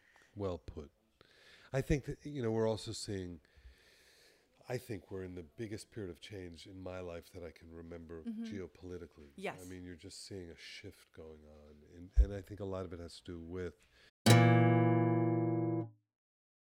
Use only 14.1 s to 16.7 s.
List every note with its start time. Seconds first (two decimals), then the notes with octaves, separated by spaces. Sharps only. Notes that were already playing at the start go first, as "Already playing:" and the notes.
14.26 A#2 E3